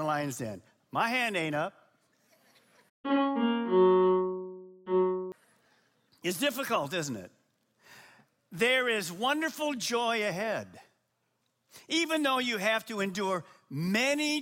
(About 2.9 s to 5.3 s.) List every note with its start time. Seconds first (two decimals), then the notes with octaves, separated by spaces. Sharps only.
3.05 C#4
3.36 A#3
3.66 F#3
4.87 F#3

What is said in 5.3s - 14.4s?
It's difficult, isn't it? There is wonderful joy ahead. Even though you have to endure many